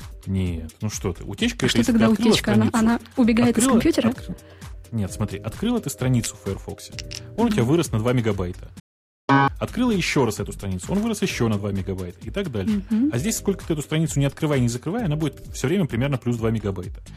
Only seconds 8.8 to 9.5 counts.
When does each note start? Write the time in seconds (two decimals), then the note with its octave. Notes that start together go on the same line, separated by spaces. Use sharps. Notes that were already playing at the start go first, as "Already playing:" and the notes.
9.29 C#3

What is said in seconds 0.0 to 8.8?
Нет, ну что ты, утечка а это что тогда утечка? Она, она убегает открыла, из компьютера? Открыла, нет, смотри, открыл ты страницу в Firefox. Он у тебя вырос на 2 мегабайта.